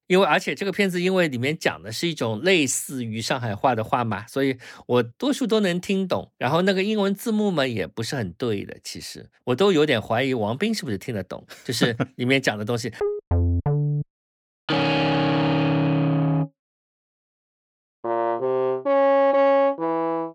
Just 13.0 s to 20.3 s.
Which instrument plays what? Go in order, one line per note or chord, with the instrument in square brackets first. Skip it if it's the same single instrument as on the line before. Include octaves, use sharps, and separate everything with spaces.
[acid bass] G#4
F2
D3
[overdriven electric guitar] D#3 C#4
[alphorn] A#2
C3
C#4
C#4
E3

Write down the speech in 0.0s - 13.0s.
因为而且这个片子因为里面讲的是一种类似于上海话的话嘛，所以我多数都能听懂。然后那个英文字幕嘛也不是很对的，其实我都有点怀疑王斌是不是听得懂，就是里面讲的东西。